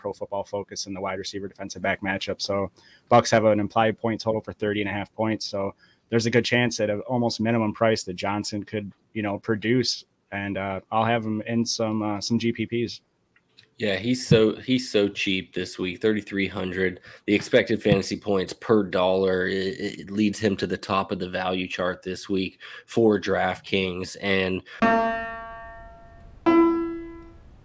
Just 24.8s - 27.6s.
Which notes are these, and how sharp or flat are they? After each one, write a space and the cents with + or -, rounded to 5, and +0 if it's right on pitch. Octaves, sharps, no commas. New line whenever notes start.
A#3 -45
E4 +25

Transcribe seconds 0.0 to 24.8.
Pro Football Focus in the wide receiver defensive back matchup. So Bucs have an implied point total for 30 and a half points. So there's a good chance at an almost minimum price that Johnson could, you know, produce. And uh, I'll have him in some uh, some GPPs. Yeah, he's so he's so cheap this week, thirty three hundred. The expected fantasy points per dollar it, it, leads him to the top of the value chart this week for DraftKings, and